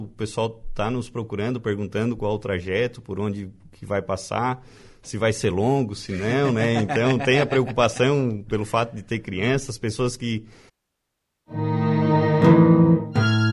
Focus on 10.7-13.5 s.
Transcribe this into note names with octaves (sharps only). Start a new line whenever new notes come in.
A2 D#3 D#4
F2 E3
A2 F6 G#6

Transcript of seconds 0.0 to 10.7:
O pessoal tá nos procurando, perguntando qual o trajeto, por onde que vai passar, se vai ser longo, se não, né? Então tem a preocupação pelo fato de ter crianças, pessoas que